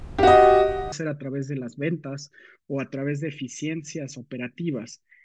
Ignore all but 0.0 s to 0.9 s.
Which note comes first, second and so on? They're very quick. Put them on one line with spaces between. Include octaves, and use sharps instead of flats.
G4 F#4 D#5